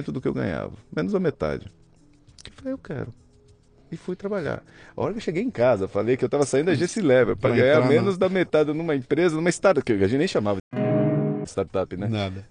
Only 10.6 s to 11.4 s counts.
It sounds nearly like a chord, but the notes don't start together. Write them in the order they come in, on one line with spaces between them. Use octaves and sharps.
B2 G#3 D3 D#3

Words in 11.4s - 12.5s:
de startup, né? Nada.